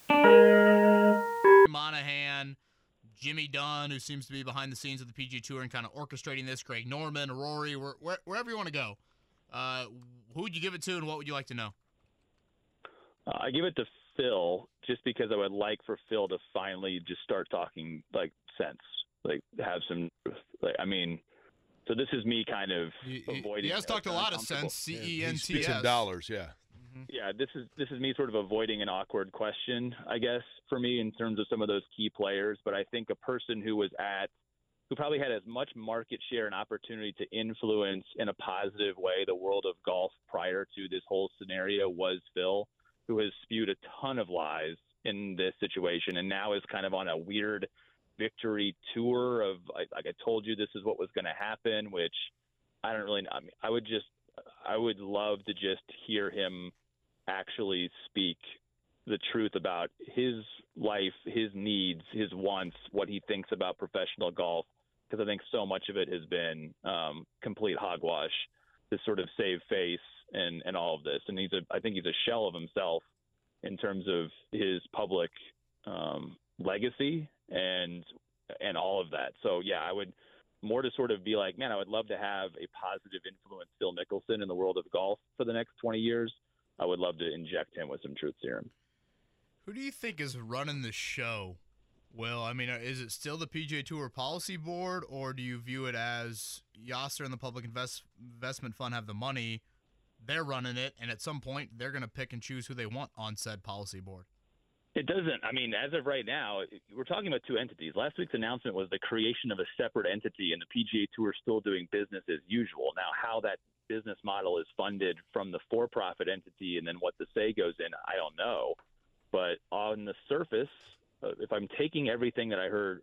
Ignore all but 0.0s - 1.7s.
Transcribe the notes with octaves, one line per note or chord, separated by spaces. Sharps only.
D4
G#3 A#4
G4 B5 G#6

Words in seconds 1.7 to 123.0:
Monahan, Jimmy Dunne, who seems to be behind the scenes of the PGA Tour and kind of orchestrating this, Greg Norman, Rory, where, where, wherever you want to go, uh, who would you give it to and what would you like to know? Uh, I give it to Phil just because I would like for Phil to finally just start talking like sense, like have some. Like, I mean, so this is me kind of he, avoiding. He has talked a lot of sense. C E N T S. dollars, yeah. Mm-hmm. Yeah, this is this is me sort of avoiding an awkward question, I guess, for me in terms of some of those key players. But I think a person who was at who probably had as much market share and opportunity to influence in a positive way the world of golf prior to this whole scenario was Phil who has spewed a ton of lies in this situation and now is kind of on a weird victory tour of like, I told you this is what was going to happen, which I don't really. know. I mean, I would just, I would love to just hear him actually speak the truth about his life, his needs, his wants, what he thinks about professional golf. Because I think so much of it has been um, complete hogwash to sort of save face and and all of this. And he's a I think he's a shell of himself in terms of his public um, legacy and and all of that. So yeah, I would more to sort of be like, man, I would love to have a positive influence, Phil Mickelson, in the world of golf for the next 20 years. I would love to inject him with some truth serum. Who do you think is running the show? Well, I mean, is it still the PGA Tour Policy Board, or do you view it as Yasser and the Public Invest- Investment Fund have the money? They're running it, and at some point they're going to pick and choose who they want on said policy board. It doesn't. I mean, as of right now, we're talking about two entities. Last week's announcement was the creation of a separate entity, and the PGA Tour is still doing business as usual. Now, how that business model is funded from the for-profit entity, and then what the say goes in, I don't know. But on the surface, uh, if I'm taking everything that I heard